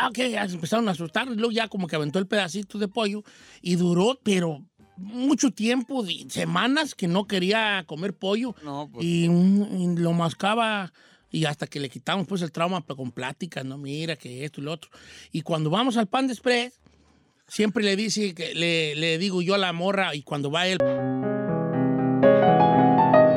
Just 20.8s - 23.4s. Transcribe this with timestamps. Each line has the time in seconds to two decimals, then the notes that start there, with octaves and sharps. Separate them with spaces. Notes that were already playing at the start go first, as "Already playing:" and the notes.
Already playing: C3 C#5
20.98 C3
21.23 G#3
21.48 E3
21.73 C3
21.98 C3
22.23 G#3 C#5
22.42 F#5
22.48 E3
22.60 G#5
22.72 C3
22.78 F#5
22.98 C3 A5
23.14 D#5